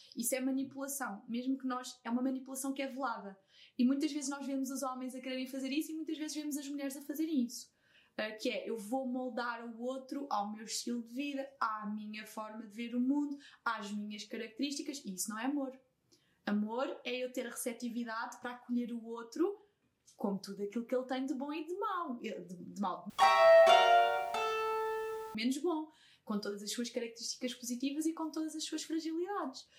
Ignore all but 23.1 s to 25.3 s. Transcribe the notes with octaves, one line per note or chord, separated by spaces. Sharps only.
E5 G5 A#5 C#6
F#4 A#4 D5 F5
A4